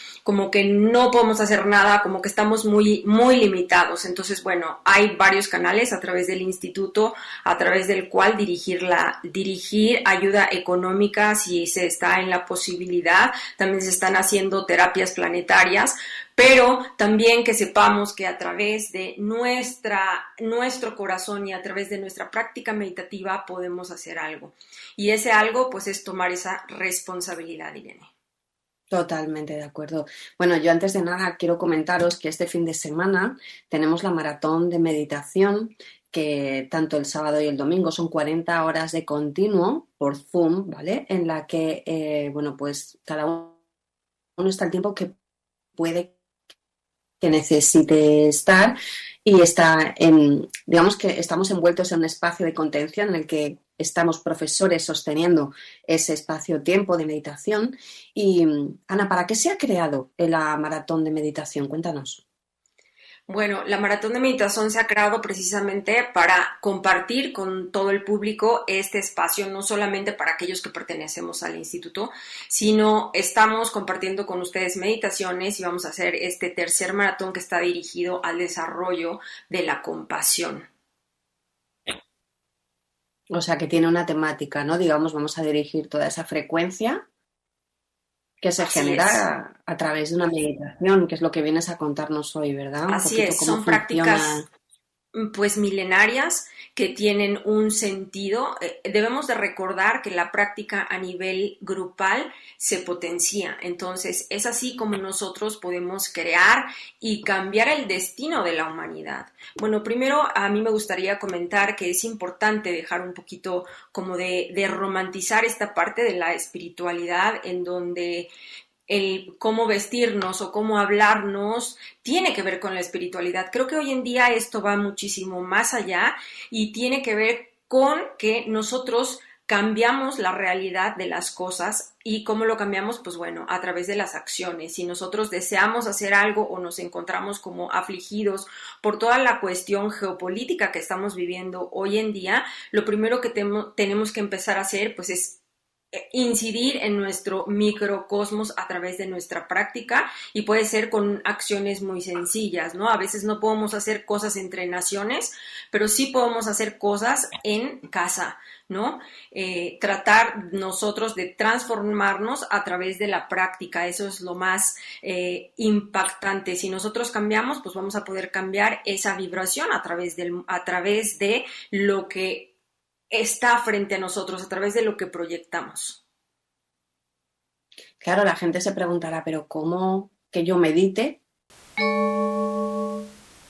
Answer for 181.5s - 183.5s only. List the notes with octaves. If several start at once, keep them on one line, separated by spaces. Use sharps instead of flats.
G#3 A4 D5 C#6